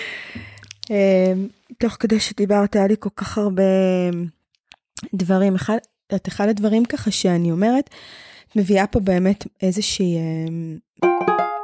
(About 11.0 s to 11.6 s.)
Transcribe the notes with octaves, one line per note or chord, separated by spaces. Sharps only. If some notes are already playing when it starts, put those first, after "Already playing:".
F4 G5
G5
G#4
F5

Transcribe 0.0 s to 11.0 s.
אמ, תוך כדי שדיברת, היה לי כל כך הרבה דברים. את אחד הדברים ככה שאני אומרת, מביאה פה באמת איזושהי, אמ,